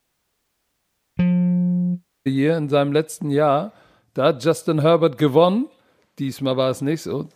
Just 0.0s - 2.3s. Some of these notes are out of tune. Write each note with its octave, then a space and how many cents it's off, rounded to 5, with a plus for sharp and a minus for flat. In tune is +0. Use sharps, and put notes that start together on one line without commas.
F3 +30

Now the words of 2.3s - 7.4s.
Year, in seinem letzten Jahr. Da hat Justin Herbert gewonnen. Diesmal war es nicht so.